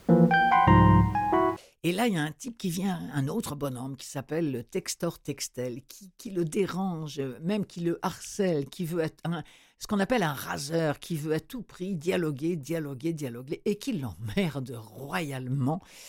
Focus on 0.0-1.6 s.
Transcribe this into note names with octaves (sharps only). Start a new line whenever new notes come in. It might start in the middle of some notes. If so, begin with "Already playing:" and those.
E3 F3 A#3
G5 G6
F#5 G5 B5 C6
C2 G#2 F3 A#5 C6
G#5
E4 F#4 B5